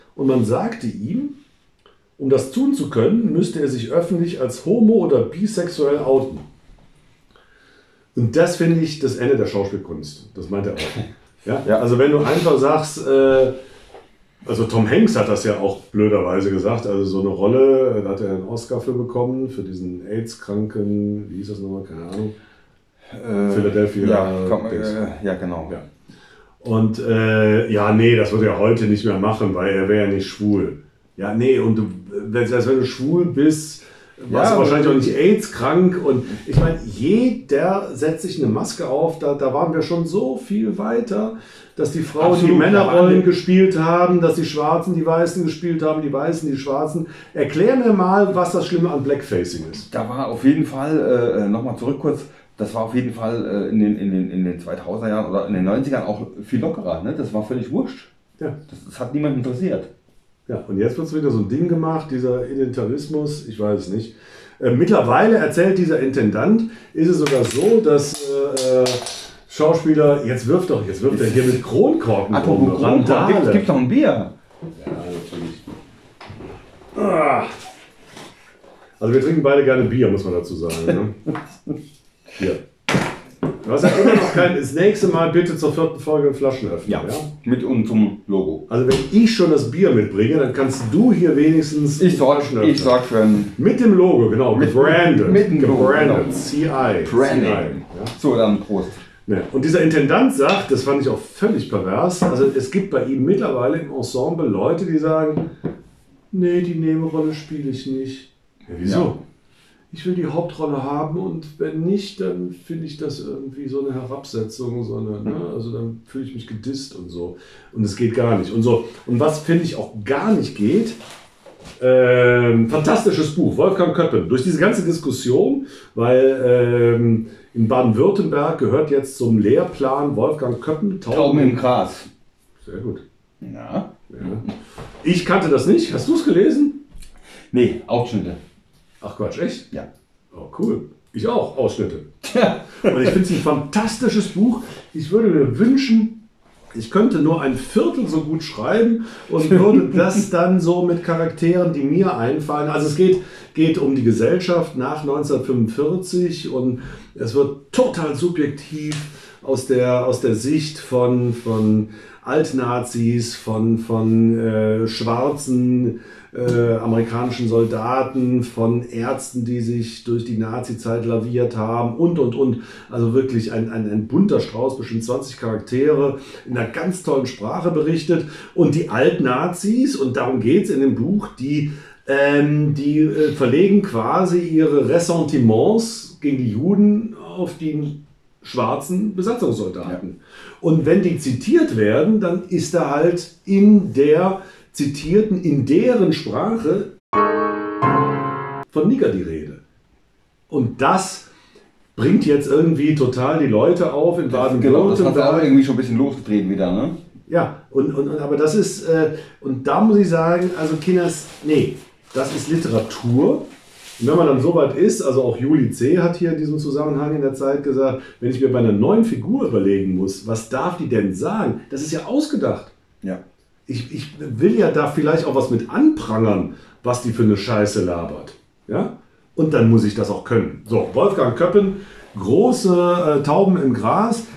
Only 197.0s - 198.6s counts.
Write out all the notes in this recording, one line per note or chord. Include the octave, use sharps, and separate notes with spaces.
G#3 D#4 A4 C#6
C#3 G#3 C4 F#4 A4 C6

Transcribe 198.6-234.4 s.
von Nigger die Rede. Und das bringt jetzt irgendwie total die Leute auf in Genau, das hat auch Baden-Württemberg. irgendwie schon ein bisschen losgetreten wieder, ne? Ja, und, und, und aber das ist, äh, und da muss ich sagen, also Kinders, nee, das ist Literatur. Und wenn man dann so weit ist, also auch Juli C. hat hier in diesem Zusammenhang in der Zeit gesagt, wenn ich mir bei einer neuen Figur überlegen muss, was darf die denn sagen? Das ist ja ausgedacht. Ja. Ich, ich will ja da vielleicht auch was mit anprangern, was die für eine Scheiße labert. Ja? Und dann muss ich das auch können. So, Wolfgang Köppen, große äh, Tauben im Gras.